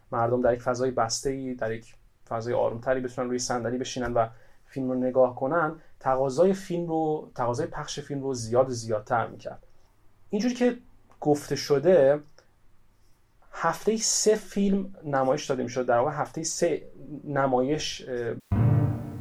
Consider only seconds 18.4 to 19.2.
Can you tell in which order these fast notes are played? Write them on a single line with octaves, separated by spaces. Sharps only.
G2 A#2 D3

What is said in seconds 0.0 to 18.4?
مردم در یک فضای بسته ای در یک فضای آرومتری بتونن روی صندلی بشینن و فیلم رو نگاه کنن تقاضای فیلم رو تقاضای پخش فیلم رو زیاد و زیادتر می‌کرد. اینجوری که گفته شده هفته سه فیلم نمایش داده می‌شد. در واقع هفته سه نمایش